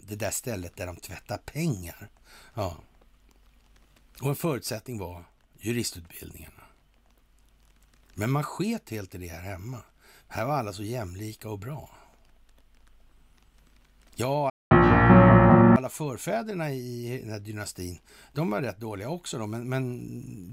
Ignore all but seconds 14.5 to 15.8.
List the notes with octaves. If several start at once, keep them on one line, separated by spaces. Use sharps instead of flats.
A#1
A#2
F#3
A#1
A#1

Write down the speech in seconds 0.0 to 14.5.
det där stället där de tvättar pengar. Ja. Och en förutsättning var juristutbildningarna. Men man sket helt i det här hemma. Här var alla så jämlika och bra. Ja,